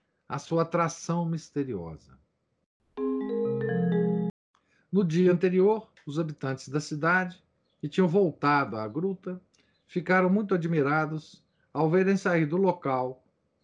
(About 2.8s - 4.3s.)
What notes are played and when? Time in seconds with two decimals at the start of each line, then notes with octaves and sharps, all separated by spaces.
2.97 C4 G#4
3.21 G#3
3.29 A#4
3.45 C3
3.61 A4
3.69 F3
3.92 G#3 G#4